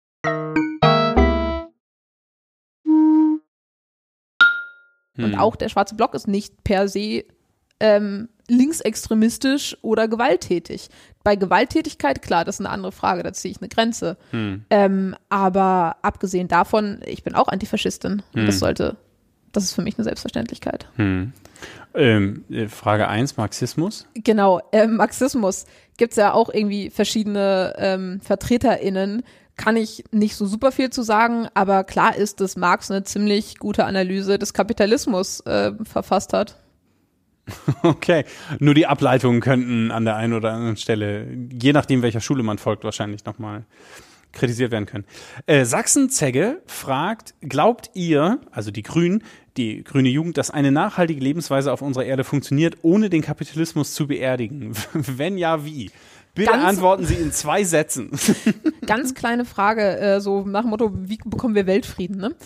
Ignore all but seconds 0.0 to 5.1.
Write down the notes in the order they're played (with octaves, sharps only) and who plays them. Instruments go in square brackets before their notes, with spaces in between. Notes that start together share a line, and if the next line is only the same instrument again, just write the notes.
[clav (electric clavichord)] D#3 [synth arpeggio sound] E5 E6 A#6
[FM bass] D#4 [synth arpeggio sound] F#6 C#7 D7
[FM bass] D#3 [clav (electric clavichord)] G#3 A#3 A#4 [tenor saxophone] E5 [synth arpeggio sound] F5 G5 C#6
[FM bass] C#2 [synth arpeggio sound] B3 G4 B6 [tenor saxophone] E4
[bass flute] D#4
[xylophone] F6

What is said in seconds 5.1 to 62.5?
Und auch der schwarze Block ist nicht per se ähm, linksextremistisch oder gewalttätig. Bei Gewalttätigkeit, klar, das ist eine andere Frage, da ziehe ich eine Grenze. Ähm, aber abgesehen davon, ich bin auch Antifaschistin. Und das sollte, das ist für mich eine Selbstverständlichkeit. Ähm, äh, Frage 1, Marxismus. Genau, ähm, Marxismus gibt's ja auch irgendwie verschiedene ähm, VertreterInnen. Kann ich nicht so super viel zu sagen, aber klar ist, dass Marx eine ziemlich gute Analyse des Kapitalismus äh, verfasst hat. Okay. Nur die Ableitungen könnten an der einen oder anderen Stelle, je nachdem welcher Schule man folgt, wahrscheinlich nochmal kritisiert werden können. Äh, Sachsen-Zegge fragt, glaubt ihr, also die Grünen, die grüne Jugend, dass eine nachhaltige Lebensweise auf unserer Erde funktioniert, ohne den Kapitalismus zu beerdigen? Wenn ja, wie? Bitte Ganz- antworten Sie in zwei Sätzen. Ganz kleine Frage, äh, so nach dem Motto, wie bekommen wir Weltfrieden, ne?